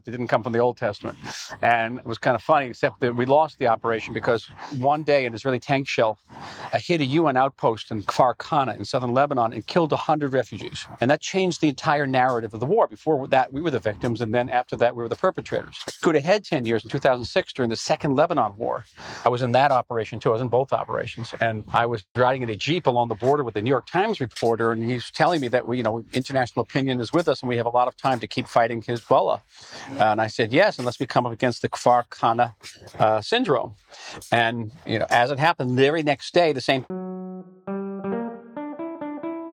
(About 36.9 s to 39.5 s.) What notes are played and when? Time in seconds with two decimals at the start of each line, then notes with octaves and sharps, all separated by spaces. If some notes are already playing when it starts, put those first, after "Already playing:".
Already playing: F#3
37.67 G3
38.04 G3
38.12 A#3
38.57 D4
38.79 E4
39.01 D4
39.23 E4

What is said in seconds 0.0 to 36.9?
it didn't come from the Old Testament. And it was kind of funny, except that we lost the operation because one day an Israeli tank shell uh, hit a UN outpost in Kfar Kana in southern Lebanon and killed 100 refugees. And that changed the entire narrative of the war. Before that, we were the victims, and then after that, we were the perpetrators. Go ahead 10 years in 2006 during the second Lebanon war. I was in that operation too. I was in both operations. And I was riding in a Jeep along the border with the New York Times reporter, and he's telling me that we, you know, international opinion is with us and we have a lot of time to keep fighting Hezbollah. and I said, yes, unless we come up against the Kfar uh, syndrome. And, you know, as it happened, the very next day, the same